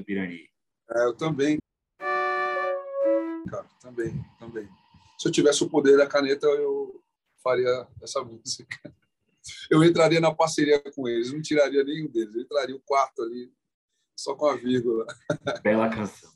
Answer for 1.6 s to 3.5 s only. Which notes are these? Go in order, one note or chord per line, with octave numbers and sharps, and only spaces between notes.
F#4 D5
C#5
E4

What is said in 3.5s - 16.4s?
cara, também, também. Se eu tivesse o poder da caneta, eu faria essa música. Eu entraria na parceria com eles, não tiraria nenhum deles. Eu entraria o quarto ali, só com a vírgula. Bela canção,